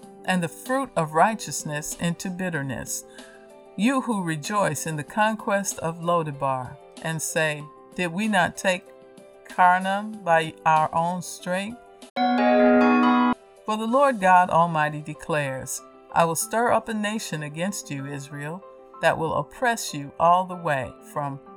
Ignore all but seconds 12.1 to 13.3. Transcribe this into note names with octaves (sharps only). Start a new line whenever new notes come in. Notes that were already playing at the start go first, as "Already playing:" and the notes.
B3 C#5 F#5
G#4 D#5 G#5
B3
D#4 G#5 C#6
B3 B5 D#6